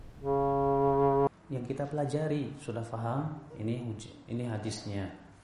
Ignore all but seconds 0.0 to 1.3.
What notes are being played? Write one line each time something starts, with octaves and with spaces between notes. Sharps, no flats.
C#3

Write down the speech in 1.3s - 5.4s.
Yang kita pelajari sudah faham ini ini hadisnya.